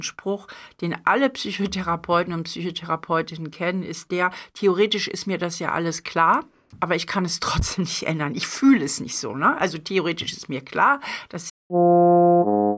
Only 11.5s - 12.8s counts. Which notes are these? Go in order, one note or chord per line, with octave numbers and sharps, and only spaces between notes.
F3
G#2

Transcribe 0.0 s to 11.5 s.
Spruch, den alle Psychotherapeuten und Psychotherapeutinnen kennen, ist der, theoretisch ist mir das ja alles klar, aber ich kann es trotzdem nicht ändern. Ich fühle es nicht so. Ne? Also theoretisch ist mir klar, dass